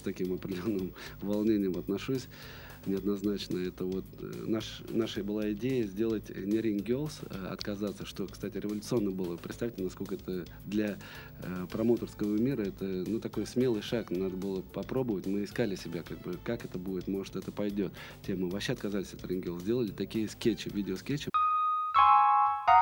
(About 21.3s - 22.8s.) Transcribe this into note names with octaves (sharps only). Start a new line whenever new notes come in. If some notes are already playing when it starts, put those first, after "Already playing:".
D#6
G#5 C6 C#6 E6
F5 F#5 A#5 D#6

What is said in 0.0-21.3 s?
таким определенным волнением отношусь неоднозначно. Это вот э, наш, наша была идея сделать не Ring Girls, а отказаться, что, кстати, революционно было. Представьте, насколько это для э, промоутерского мира, это ну, такой смелый шаг, надо было попробовать. Мы искали себя, как бы, как это будет, может, это пойдет. Тему вообще отказались от Ring Girls. Сделали такие скетчи, видеоскетчи.